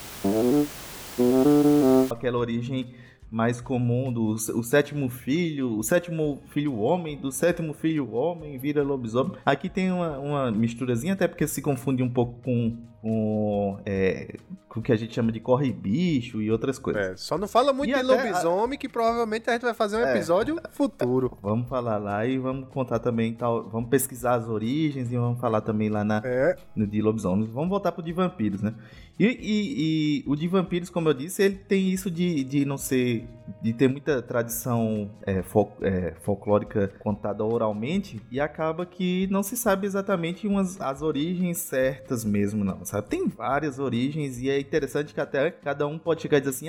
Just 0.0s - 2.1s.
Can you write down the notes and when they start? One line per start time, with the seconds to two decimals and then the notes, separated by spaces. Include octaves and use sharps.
0.24 G2
0.33 A2
0.42 B2
0.51 D3
1.19 B2
1.32 C3
1.45 D3
1.63 D3
1.82 C3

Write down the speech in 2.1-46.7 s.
aquela origem mais comum do o sétimo filho, o sétimo filho homem, do sétimo filho homem vira lobisomem. Aqui tem uma, uma misturazinha, até porque se confunde um pouco com, com, é, com o que a gente chama de corre-bicho e outras coisas. É, só não fala muito E de até a- lobisomem, que provavelmente a gente vai fazer um É. episódio futuro. Vamos falar lá e vamos contar também, tal, vamos pesquisar as origens e vamos falar também lá na, É, no de lobisomens. Vamos voltar pro de vampiros, né? E, e- e o de vampiros, como eu disse, ele tem isso de, de não ser. de ter muita tradição é, fol- é, folclórica contada oralmente e acaba que não se sabe exatamente umas, as origens certas mesmo, não, sabe? Tem várias origens e é interessante que até cada um pode chegar e dizer assim: